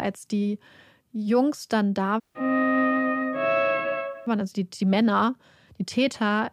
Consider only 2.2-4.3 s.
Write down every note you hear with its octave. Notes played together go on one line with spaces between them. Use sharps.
C4 D#5
C#5 E5